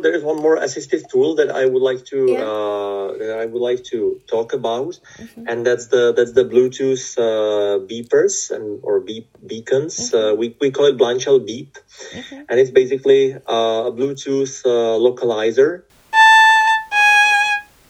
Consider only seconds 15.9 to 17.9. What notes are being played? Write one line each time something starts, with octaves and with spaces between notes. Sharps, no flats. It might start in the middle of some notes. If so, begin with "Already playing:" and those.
A5
G#5